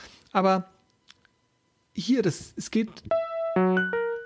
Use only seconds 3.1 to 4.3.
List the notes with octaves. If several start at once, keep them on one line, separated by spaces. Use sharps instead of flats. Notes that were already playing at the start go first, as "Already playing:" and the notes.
E5
F#3
F#6
A#4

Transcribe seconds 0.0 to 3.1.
Aber hier, das, es geht